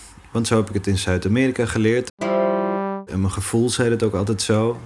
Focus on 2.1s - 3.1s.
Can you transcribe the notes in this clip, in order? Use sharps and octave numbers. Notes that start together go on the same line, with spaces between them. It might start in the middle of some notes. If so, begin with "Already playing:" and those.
F3 G3 E4